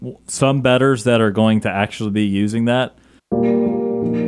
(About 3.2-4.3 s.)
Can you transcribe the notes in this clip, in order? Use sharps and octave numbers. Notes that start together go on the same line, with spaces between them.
A#2 G3 A#3 F4
A#2 G3 A#3 F4
A#2 F3 A#3 D#4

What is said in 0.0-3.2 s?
some betters that are going to actually be using that,